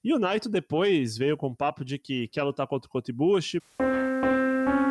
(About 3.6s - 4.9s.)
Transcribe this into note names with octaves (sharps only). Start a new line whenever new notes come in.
C4
C4
C#4